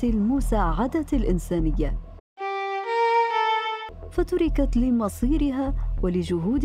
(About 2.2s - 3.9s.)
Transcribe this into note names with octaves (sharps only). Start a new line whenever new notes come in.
G4
A#4
A4